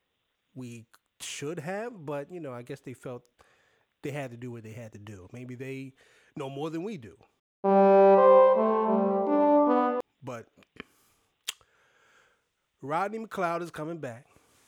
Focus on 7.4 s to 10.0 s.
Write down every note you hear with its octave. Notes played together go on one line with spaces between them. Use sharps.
G3
C5
A3
G3
D4
B3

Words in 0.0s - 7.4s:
we should have, but you know, I guess they felt they had to do what they had to do. Maybe they know more than we do.